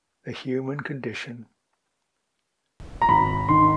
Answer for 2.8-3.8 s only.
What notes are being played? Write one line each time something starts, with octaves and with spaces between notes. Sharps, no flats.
A#5
G#1 B5
D#3 C6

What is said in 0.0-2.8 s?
the human condition.